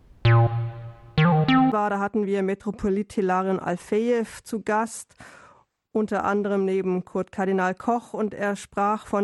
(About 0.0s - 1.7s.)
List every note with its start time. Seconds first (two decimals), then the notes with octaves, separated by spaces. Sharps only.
0.25 A#2
1.18 D#3
1.25 F3
1.32 D#3
1.48 C4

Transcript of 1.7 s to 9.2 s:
war. Da hatten wir Metropolit Hilarion Alfejew zu Gast, unter anderem neben Kurt Kardinal Koch, und er sprach von